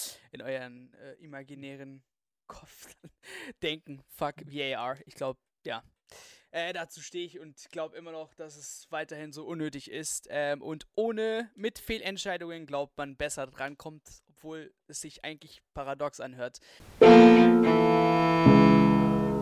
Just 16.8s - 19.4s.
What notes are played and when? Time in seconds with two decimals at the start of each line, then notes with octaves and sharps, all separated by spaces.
17.01 F3 A#3 B3 A4 F5
17.63 E3
18.45 C#2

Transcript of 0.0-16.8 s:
in euren äh, imaginären Kopf denken, fuck VAR. Ich glaube, ja. Äh, dazu stehe ich und glaube immer noch, dass es weiterhin so unnötig ist. Ähm, und ohne, mit Fehlentscheidungen glaubt man besser drankommt, obwohl es sich eigentlich paradox anhört.